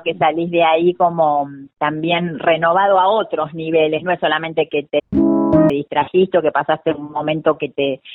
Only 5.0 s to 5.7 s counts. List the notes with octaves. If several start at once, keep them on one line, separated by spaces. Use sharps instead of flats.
G#3 C#4 E4
E3 D#4 D#5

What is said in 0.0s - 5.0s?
Que salís de ahí como también renovado a otros niveles, no es solamente que te